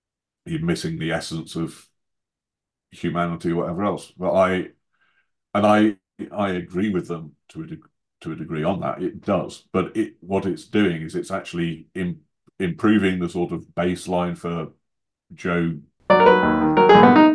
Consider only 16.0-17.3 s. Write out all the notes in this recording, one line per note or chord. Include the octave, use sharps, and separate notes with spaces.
F#3 D5
A#4
F#3 B4
D#2
D#3
F#3 A#4
G#4
A#1
B3
D#4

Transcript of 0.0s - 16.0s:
you're missing the essence of humanity or whatever else. But I and I I agree with them to a to a degree on that. It does, but it what it's doing is it's actually in, improving the sort of baseline for Joe